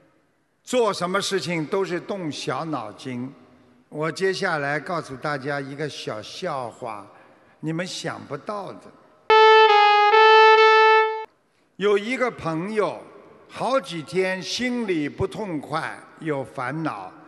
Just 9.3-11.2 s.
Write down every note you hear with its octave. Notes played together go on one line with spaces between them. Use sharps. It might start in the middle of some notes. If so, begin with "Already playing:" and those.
Already playing: A4
G#4
A4
A4